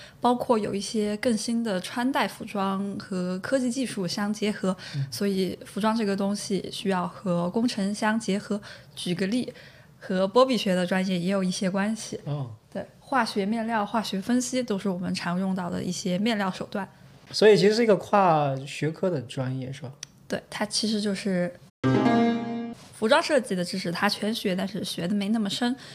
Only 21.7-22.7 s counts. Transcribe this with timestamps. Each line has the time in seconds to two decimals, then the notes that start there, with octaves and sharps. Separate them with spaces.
21.84 C3
21.94 G#3
22.05 A#3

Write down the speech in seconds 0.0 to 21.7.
包括有一些更新的穿戴服装和科技技术相结合，所以服装这个东西需要和工程相结合。举个例，和波比学的专业也有一些关系。哦，对，化学面料、化学分析都是我们常用到的一些面料手段。所以其实是一个跨学科的专业，是吧？对，它其实就是